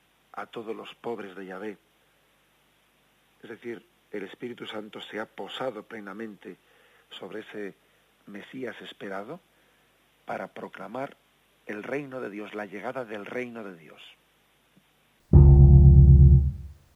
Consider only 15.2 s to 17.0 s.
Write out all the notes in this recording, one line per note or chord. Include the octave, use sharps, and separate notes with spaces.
F1 C#2 F3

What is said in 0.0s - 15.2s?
a todos los pobres de Yahvé. Es decir, el Espíritu Santo se ha posado plenamente sobre ese Mesías esperado para proclamar el reino de Dios, la llegada del reino de Dios.